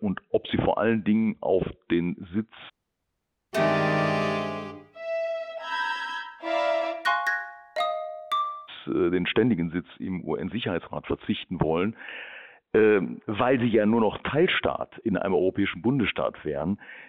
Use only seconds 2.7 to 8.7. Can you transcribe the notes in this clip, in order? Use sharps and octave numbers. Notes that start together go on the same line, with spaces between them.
G2 D#3 G#3 A3 C4 C#4 G4 D5
E5
A#5 B5 E6 G6 G#6
E4 D5 E5 F5 A#5
F5 G#5 C6 C#6 F#6 A#6
F#6 G#6 A#6
D#5 F5 D#6
D6